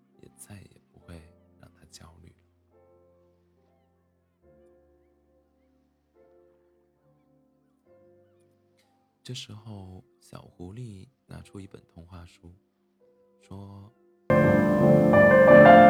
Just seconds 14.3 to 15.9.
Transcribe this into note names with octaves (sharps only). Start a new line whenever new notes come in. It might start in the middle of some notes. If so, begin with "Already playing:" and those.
Already playing: G2 D3 F3 A3 C4 C5 D5
G2
D3 F3 A3 C4
G2 D5
C5
D3 F3 A3 C4 D5
C5 F5